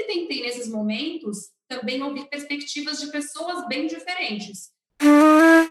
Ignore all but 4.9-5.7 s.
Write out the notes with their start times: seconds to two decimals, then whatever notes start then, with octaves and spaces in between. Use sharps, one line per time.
5.02 D4
5.21 D#4
5.40 E4